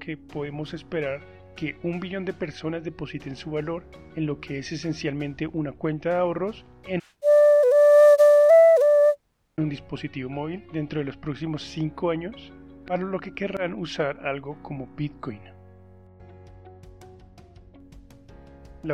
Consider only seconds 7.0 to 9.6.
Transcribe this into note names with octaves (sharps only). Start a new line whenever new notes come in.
D5
B4
D5
D5
E5
B4
D5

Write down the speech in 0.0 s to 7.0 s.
que podemos esperar que un billón de personas depositen su valor en lo que es esencialmente una cuenta de ahorros en